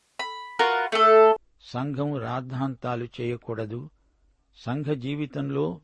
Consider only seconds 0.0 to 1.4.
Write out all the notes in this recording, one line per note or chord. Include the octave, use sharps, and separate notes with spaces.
B5
F4 F#4 A#4 B4
A3 A4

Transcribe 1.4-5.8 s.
సంఘం రాద్ధాంతాలు చేయకూడదు. సంఘ జీవితంలో